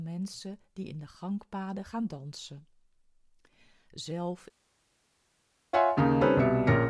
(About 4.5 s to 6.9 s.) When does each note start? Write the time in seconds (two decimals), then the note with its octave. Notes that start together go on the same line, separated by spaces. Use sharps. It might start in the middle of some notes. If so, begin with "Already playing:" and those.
5.73 F4 C#5 E5 F#5 G#5 C6
5.97 D#2 C#3 A#3 D#4
6.21 G3 C4 C#4 D#4 A4 B4
6.37 C2 B2 G3 E5 C#7
6.67 A#1 A#2 C#4 A#4 A#6 C#7